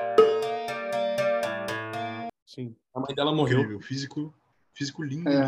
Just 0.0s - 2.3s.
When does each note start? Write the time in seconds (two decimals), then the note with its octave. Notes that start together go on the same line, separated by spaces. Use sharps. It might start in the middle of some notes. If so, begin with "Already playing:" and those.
Already playing: A#2 G3
0.18 D#4 A4
0.42 A#3
0.68 G3
0.93 A#3
1.18 G3
1.43 A2
1.68 A2
1.93 A#3